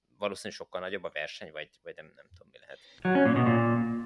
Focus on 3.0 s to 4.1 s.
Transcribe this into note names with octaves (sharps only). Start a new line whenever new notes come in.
F#3
C#4
A#2
B2
A#2